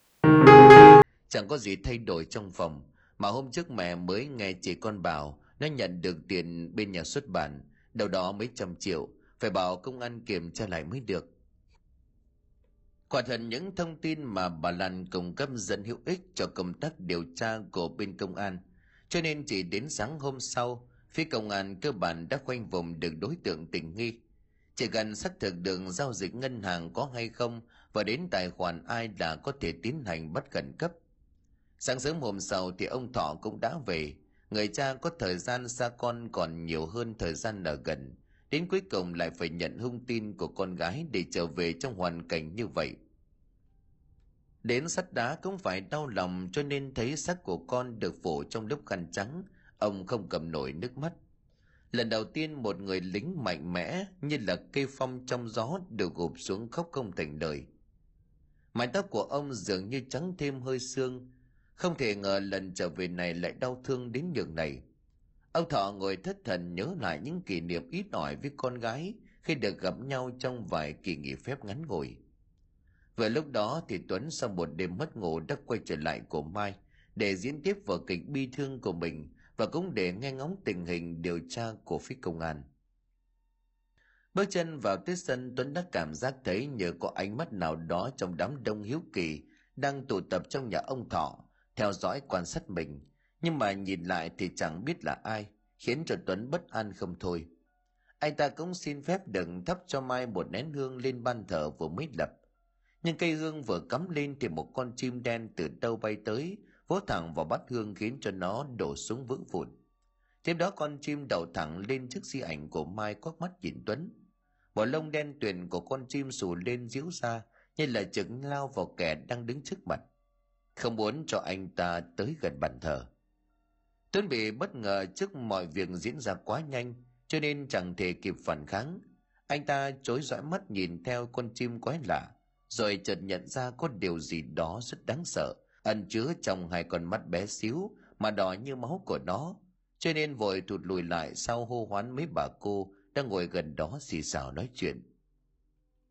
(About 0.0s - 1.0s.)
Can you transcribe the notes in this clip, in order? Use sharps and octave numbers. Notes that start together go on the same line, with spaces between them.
D#3
C3
G#4
C3
G#4
D#3